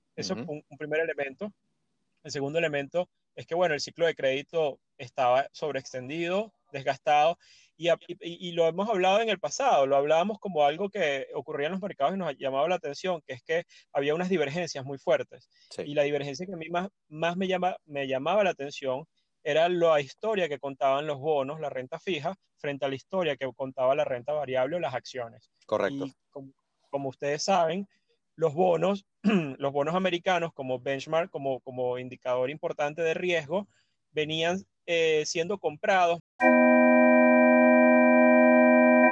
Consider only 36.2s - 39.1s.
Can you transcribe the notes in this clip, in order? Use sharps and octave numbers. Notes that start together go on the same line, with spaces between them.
B3 E4 C5 D#5 G5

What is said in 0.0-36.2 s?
Eso es un, primer elemento. El segundo elemento es que, bueno, el ciclo de crédito estaba sobreextendido, desgastado, y, lo hemos hablado en el pasado, lo hablábamos como algo que ocurría en los mercados y nos llamaba la atención, que es que había unas divergencias muy fuertes. Y la divergencia que a mí más, más me, llama, me llamaba la atención era la historia que contaban los bonos, la renta fija, frente a la historia que contaba la renta variable o las acciones. Correcto. Y como, ustedes saben, los bonos, los bonos americanos como benchmark, como, como indicador importante de riesgo, venían eh, siendo comprados